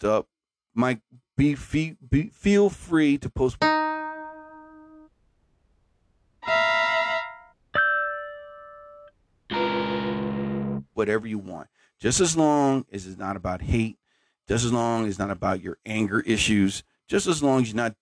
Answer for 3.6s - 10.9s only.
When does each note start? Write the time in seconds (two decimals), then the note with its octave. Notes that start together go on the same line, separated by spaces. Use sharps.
3.62 D#4
6.44 E5 F5 A#5 B5
7.75 D5 E6 G6
9.51 C#2 F4 A#4 B4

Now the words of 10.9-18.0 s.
whatever you want. Just as long as it's not about hate Just as long as it's not about your anger issues, just as long as you're not